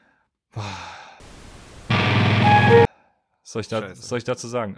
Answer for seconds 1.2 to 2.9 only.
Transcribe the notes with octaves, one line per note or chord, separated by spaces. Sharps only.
B1 G#2
G#5
A#4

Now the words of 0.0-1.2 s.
Boah.